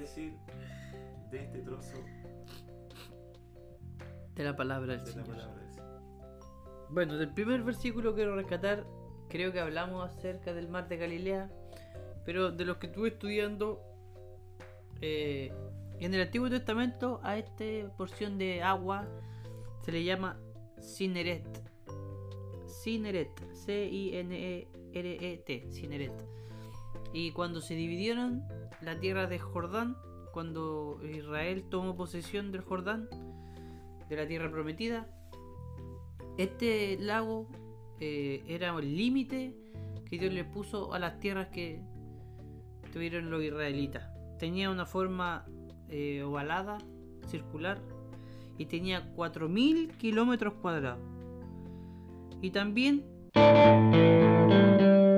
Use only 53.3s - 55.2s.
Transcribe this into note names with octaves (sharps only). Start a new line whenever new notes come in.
A2 D4
D4
A2
E3
A2
G3
G3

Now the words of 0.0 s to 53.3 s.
decir de este trozo De la palabra del de la Señor. palabra del Señor? Bueno, del primer versículo quiero rescatar, creo que hablamos acerca del mar de Galilea, pero de los que estuve estudiando, eh, en el Antiguo Testamento a esta porción de agua se le llama Cineret. Cineret, C-I-N-E-R-E-T, Cineret. Y cuando se dividieron la tierra de Jordán, cuando Israel tomó posesión del Jordán, de la tierra prometida, este lago eh, era el límite que Dios le puso a las tierras que tuvieron los israelitas. Tenía una forma eh, ovalada, circular, y tenía 4.000 kilómetros cuadrados. Y también